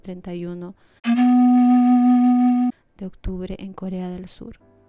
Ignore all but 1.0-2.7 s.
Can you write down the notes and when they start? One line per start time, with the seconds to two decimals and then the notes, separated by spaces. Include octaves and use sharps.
1.05 A#3
1.16 B3